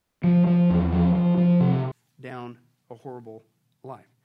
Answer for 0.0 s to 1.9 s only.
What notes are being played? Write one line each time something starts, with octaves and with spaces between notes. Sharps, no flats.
F3
F3
E2
F3
F3
F3
C3